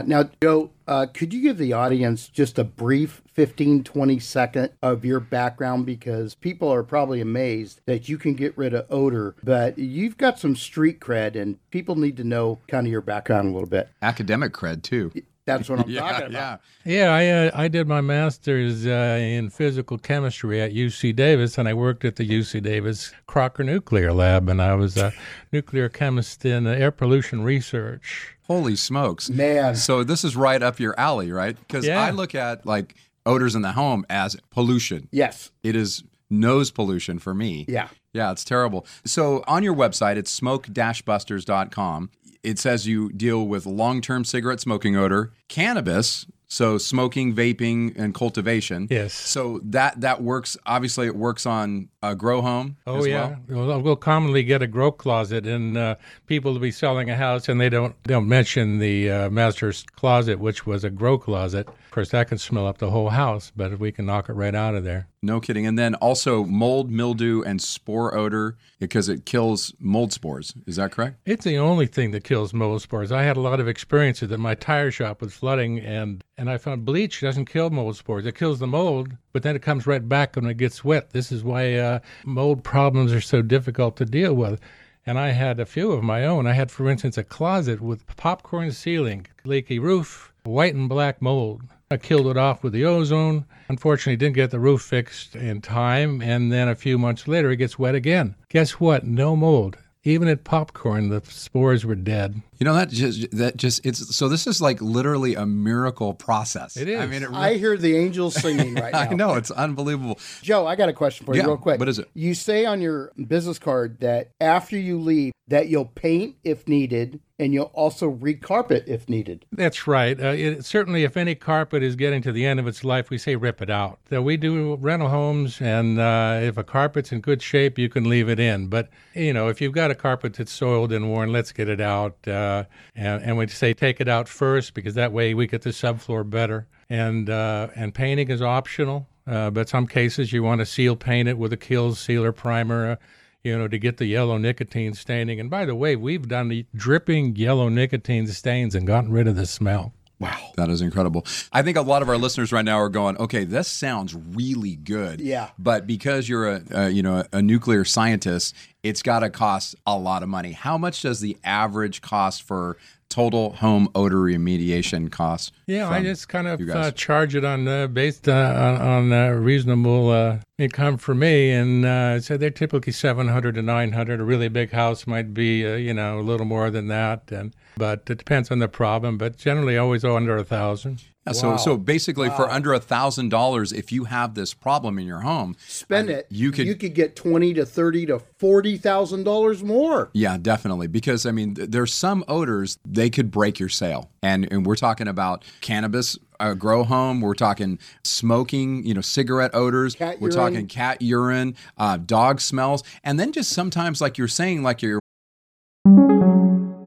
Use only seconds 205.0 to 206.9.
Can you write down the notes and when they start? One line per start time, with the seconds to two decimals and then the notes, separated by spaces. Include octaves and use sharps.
205.85 G3
205.97 C#4
206.09 G#4
206.21 F#3